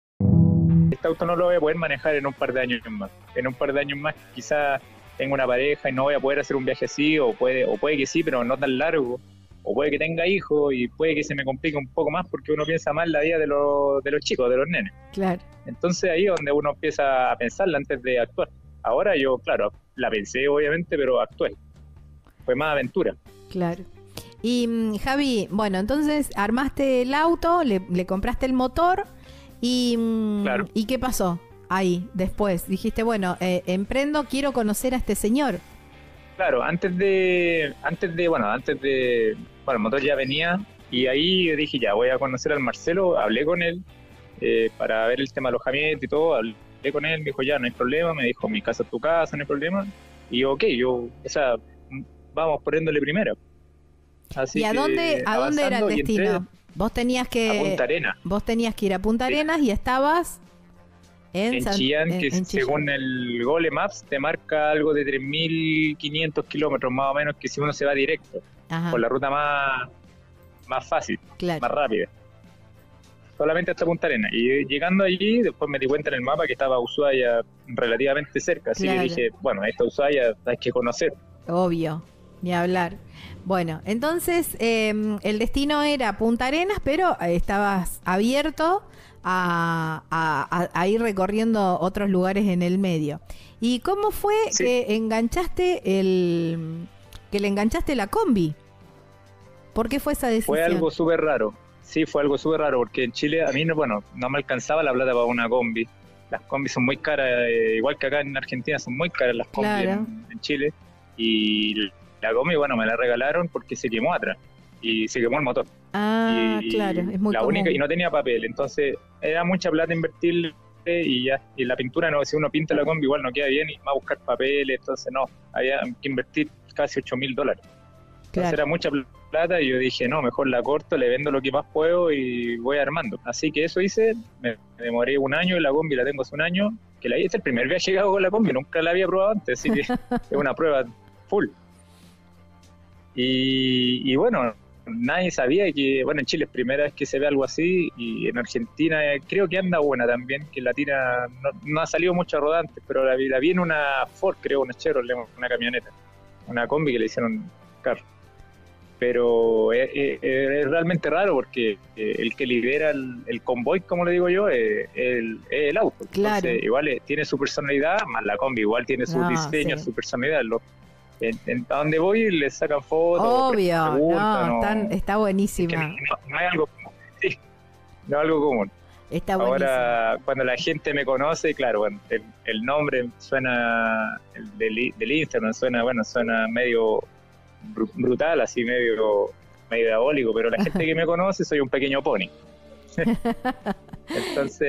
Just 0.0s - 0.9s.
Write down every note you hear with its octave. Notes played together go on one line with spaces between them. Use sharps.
E2 G2 B2 E3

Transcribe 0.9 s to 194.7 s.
este auto no lo voy a poder manejar en un par de años más. En un par de años más quizás tenga una pareja y no voy a poder hacer un viaje así, o puede, o puede que sí, pero no tan largo. O puede que tenga hijos y puede que se me complique un poco más porque uno piensa más la vida de los, de los chicos, de los nenes. Claro. Entonces ahí es donde uno empieza a pensarla antes de actuar. Ahora yo, claro, la pensé obviamente, pero actué. Fue más aventura. Claro. Y mm, Javi, bueno, entonces armaste el auto, le, compraste el motor y, mm, ¿y qué pasó ahí después? Dijiste, bueno, eh, emprendo, quiero conocer a este señor. Claro, antes de, antes de, bueno, antes de, bueno, el motor ya venía y ahí dije, ya, voy a conocer al Marcelo, hablé con él eh, para ver el tema de alojamiento y todo, hablé con él, me dijo, ya, no hay problema, me dijo, mi casa es tu casa, no hay problema. Y ok, yo, o sea, vamos poniéndole primero. ¿Y a dónde, a dónde era el destino? Vos tenías que. A Punta Arenas. Vos tenías que ir a Punta Arenas y estabas. En, en Chillán, que según el Gole Maps te marca algo de 3.500 kilómetros más o menos, que si uno se va directo, por la ruta más, más fácil, más rápida. Solamente hasta Punta Arenas. Y llegando allí, después me di cuenta en el mapa que estaba Ushuaia relativamente cerca, así que dije, bueno, esta Ushuaia hay que conocer. Obvio, ni hablar. Bueno, entonces em, el destino era Punta Arenas, pero estabas abierto a, ir recorriendo otros lugares en el medio. ¿Y cómo fue que enganchaste el que le enganchaste la combi? ¿Por qué fue esa decisión? Fue algo súper raro. Sí, fue algo súper raro, porque en Chile a mí no, bueno, no me alcanzaba la plata para una combi. Las combis son muy caras, eh, igual que acá en Argentina son muy caras las combis en Chile. Y la combi, bueno, me la regalaron porque se quemó atrás y se quemó el motor. Ah, claro, es muy La única, y no tenía papel, entonces era mucha plata invertir y ya, y la pintura, no si uno pinta la combi igual no queda bien y va a buscar papeles, entonces no, había que invertir casi 8 mil dólares. Entonces era mucha plata y yo dije, no, mejor la corto, le vendo lo que más puedo y voy armando. Así que eso hice, me, demoré un año y la combi la tengo hace un año, que la hice el primer viaje que hago con la combi, nunca la había probado antes, así que es una prueba full. Y, bueno, nadie sabía que, bueno, en Chile es primera vez que se ve algo así y en Argentina creo que anda buena también, que la tira no, ha salido mucho rodante, pero la, la vi en una Ford, creo, una Chevrolet, una camioneta, una combi que le hicieron carro. Pero es, realmente raro porque eh, el que lidera el, convoy, como le digo yo, es el, auto. Claro. igual tiene su personalidad, más la combi igual tiene su diseño, su personalidad. Los, a donde voy le sacan fotos. Obvio, no, está buenísima. no, hay algo común. Sí, no hay algo común. Está Ahora, cuando la gente me conoce, claro, el, nombre suena, el del, del, Instagram suena, bueno, suena medio brutal, así medio, medio diabólico, pero la gente que me conoce soy un pequeño pony. Entonces,